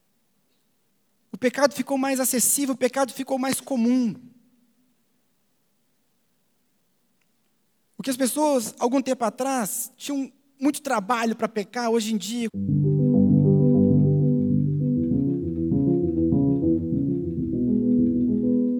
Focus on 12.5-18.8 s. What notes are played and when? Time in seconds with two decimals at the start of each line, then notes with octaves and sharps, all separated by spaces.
12.54 G2
12.68 D3
12.84 G3
12.99 B3
13.14 G2
13.30 D3
13.45 G3
13.59 B3
13.74 G2
13.90 D3
14.04 G3
14.20 B3
14.35 G2
14.50 D3
14.66 G3
14.80 B3
14.96 E2
15.11 C#3
15.26 F3
15.41 E2
15.56 E2
15.71 C#3
15.86 F3
16.01 E2
16.16 E2
16.32 C#3
16.47 F3
16.62 E2
16.77 E2
16.92 C#3
17.07 F3
17.22 E2
17.37 C2
17.53 B2
17.67 G#3
17.82 B3
17.98 C2
18.14 B2
18.28 G#3
18.43 B3